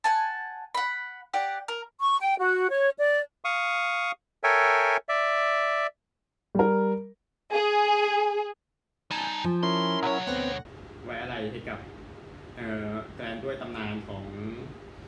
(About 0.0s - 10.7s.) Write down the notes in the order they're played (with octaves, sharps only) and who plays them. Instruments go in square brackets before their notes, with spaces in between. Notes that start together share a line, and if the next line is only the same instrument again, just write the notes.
[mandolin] F#5 G#5 A5
F#5 B5
G4 D5 F#5
A#4
[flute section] C#6
G5
F#4
C#5
D5
[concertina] F5 C#6 D#6
A4 A#4 C#5 E5 G5 G#5
D5 E5
[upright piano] G3 A#4
[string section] G#4
[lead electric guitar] G3 D#4 [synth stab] G#5 A5 G6
[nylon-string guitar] F3
[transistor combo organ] C#4 E4 A#4 [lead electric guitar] C6
[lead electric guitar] B1 C#5 [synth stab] F#3
[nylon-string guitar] D2 [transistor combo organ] B3 C4 [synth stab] F#5 A#6